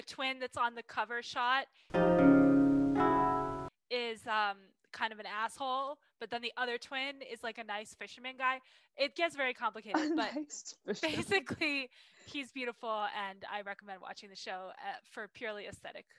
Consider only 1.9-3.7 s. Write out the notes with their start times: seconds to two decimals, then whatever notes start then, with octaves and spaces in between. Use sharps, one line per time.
1.94 F3 D#4 G4
2.18 C#3
2.95 E4 F#4 G#4